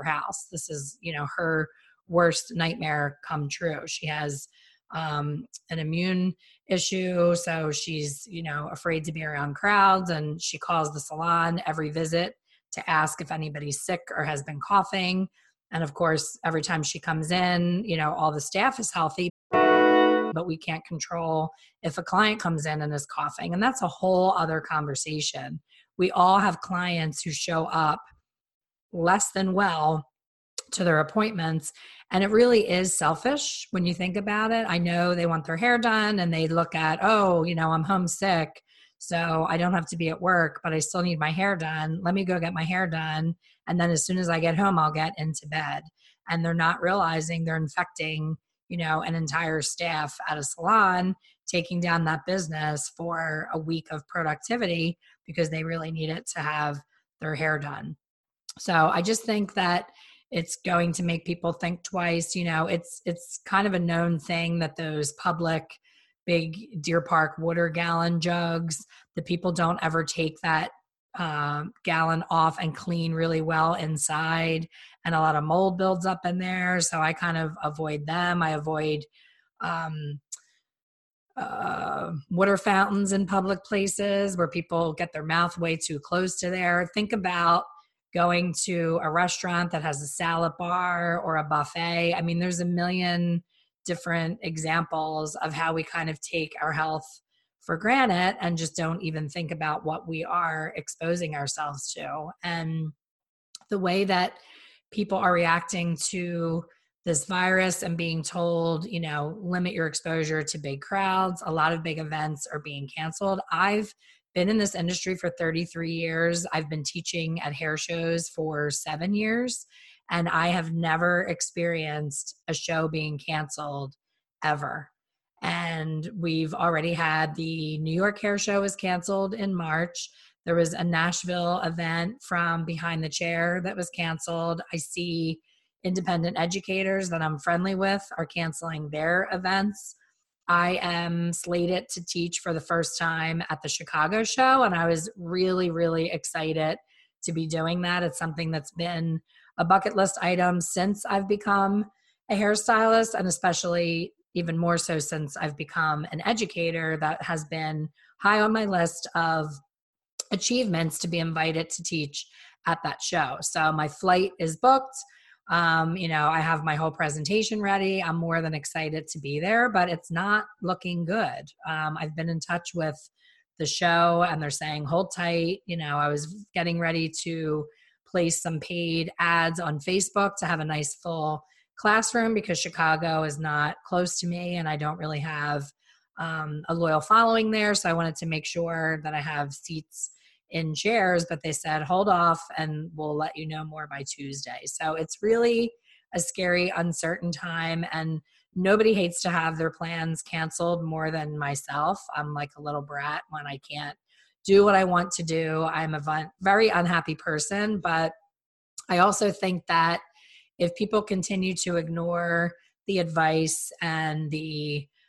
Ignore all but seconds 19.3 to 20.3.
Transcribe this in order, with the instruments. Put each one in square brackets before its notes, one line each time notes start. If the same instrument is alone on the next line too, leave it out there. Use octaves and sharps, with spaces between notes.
[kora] A3 [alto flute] D#4 [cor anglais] F#4 [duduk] B4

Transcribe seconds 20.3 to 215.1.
but we can't control if a client comes in and is coughing. And that's a whole other conversation. We all have clients who show up less than well to their appointments. And it really is selfish when you think about it. I know they want their hair done and they look at, oh, you know, I'm homesick. So I don't have to be at work, but I still need my hair done. Let me go get my hair done. And then as soon as I get home, I'll get into bed. And they're not realizing they're infecting, you know, an entire staff at a salon, taking down that business for a week of productivity because they really need it to have their hair done. So I just think that it's going to make people think twice you know it's it's kind of a known thing that those public big deer park water gallon jugs. The people don't ever take that um, gallon off and clean really well inside and a lot of mold builds up in there. So i kind of avoid them. I avoid um, uh, water fountains in public places where people get their mouth way too close to there. Think about going to a restaurant that has a salad bar or a buffet. I mean, there's a million different examples of how we kind of take our health for granted and just don't even think about what we are exposing ourselves to. And the way that people are reacting to this virus and being told, you know, limit your exposure to big crowds, a lot of big events are being canceled. I've been in this industry for 33 years. I've been teaching at hair shows for seven years, and I have never experienced a show being canceled ever. And we've already had the New York Hair Show was canceled in March. There was a Nashville event from Behind the Chair that was canceled. I see independent educators that I'm friendly with are canceling their events. I am slated to teach for the first time at the Chicago show, and I was really, really excited to be doing that. It's something that's been a bucket list item since I've become a hairstylist, and especially even more so since I've become an educator. That has been high on my list of achievements to be invited to teach at that show. So my flight is booked. Um, you know, I have my whole presentation ready. I'm more than excited to be there, but it's not looking good. Um, I've been in touch with the show and they're saying, hold tight. You know, I was getting ready to place some paid ads on Facebook to have a nice full classroom because Chicago is not close to me and I don't really have um, a loyal following there. So I wanted to make sure that I have seats in chairs, but they said, hold off and we'll let you know more by Tuesday. So it's really a scary, uncertain time. And nobody hates to have their plans canceled more than myself. I'm like a little brat when I can't do what I want to do. I'm a very unhappy person, but I also think that if people continue to ignore the advice and the